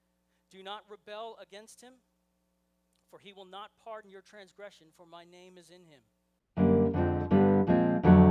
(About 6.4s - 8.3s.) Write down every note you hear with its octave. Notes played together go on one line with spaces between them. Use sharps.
F#2 D3 G3 A#3
F2 D3 F3 G#3 C4
G2 D3 G3 B3
A#2 F3 G#3 C4
F2 D3 F#3 A3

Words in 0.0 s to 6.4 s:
Do not rebel against him, for he will not pardon your transgression, for my name is in him.